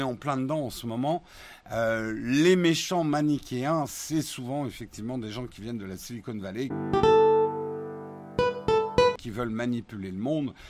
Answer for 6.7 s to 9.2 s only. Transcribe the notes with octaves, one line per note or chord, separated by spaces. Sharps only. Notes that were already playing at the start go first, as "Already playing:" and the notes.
Already playing: G2 D3 G3 B3 E4
G4
A4
B4
A4
B4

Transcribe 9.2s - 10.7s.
qui veulent manipuler le monde,